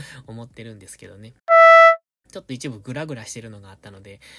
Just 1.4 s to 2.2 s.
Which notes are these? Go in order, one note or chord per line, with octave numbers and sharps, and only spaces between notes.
E5